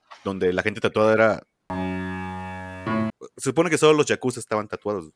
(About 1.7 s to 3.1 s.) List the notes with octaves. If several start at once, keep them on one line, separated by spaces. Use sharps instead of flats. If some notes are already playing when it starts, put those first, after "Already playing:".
Already playing: F#2
A2